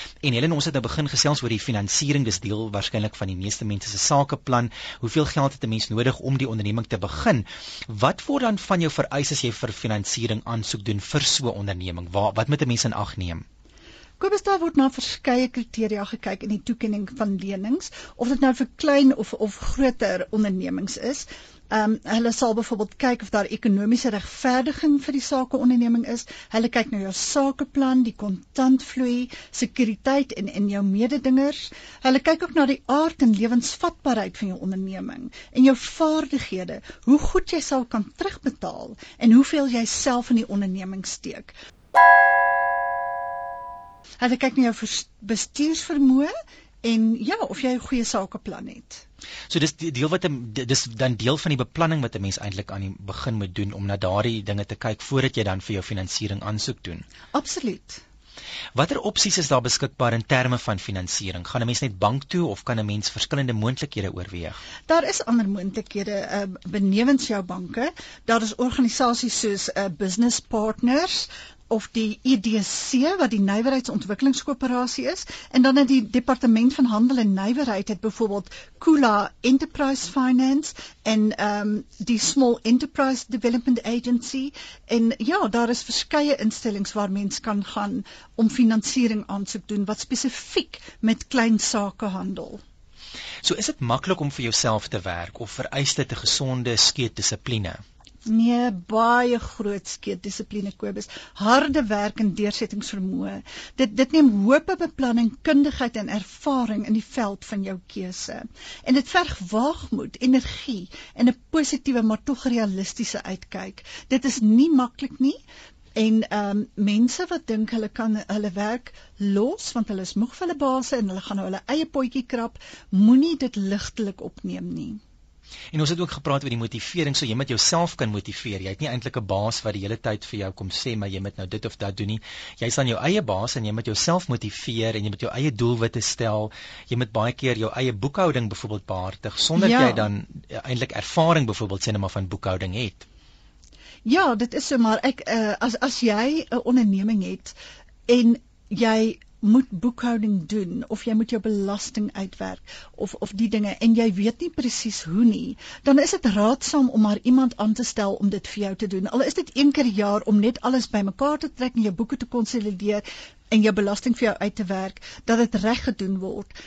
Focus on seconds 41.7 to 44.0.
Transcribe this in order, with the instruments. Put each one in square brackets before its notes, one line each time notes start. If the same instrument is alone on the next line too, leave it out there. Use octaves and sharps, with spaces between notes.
[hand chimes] C#5 F5 G5 B5 G#6